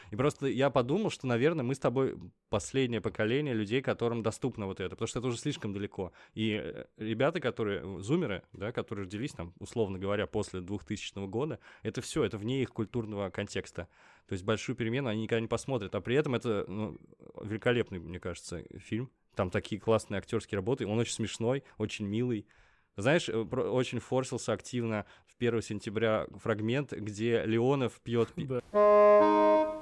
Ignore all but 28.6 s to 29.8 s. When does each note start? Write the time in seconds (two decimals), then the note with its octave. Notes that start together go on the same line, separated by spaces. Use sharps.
28.74 G#3
29.20 D#4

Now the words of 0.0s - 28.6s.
И просто я подумал, что, наверное, мы с тобой последнее поколение людей, которым доступно вот это, потому что это уже слишком далеко. И э, ребята, которые, э, зумеры, да, которые родились там, условно говоря, после 2000 года, это все, это вне их культурного контекста. То есть большую перемену они никогда не посмотрят. А при этом это ну, великолепный, мне кажется, фильм. Там такие классные актерские работы. Он очень смешной, очень милый. Знаешь, э, очень форсился активно в 1 сентября фрагмент, где Леонов пьет пи- Да.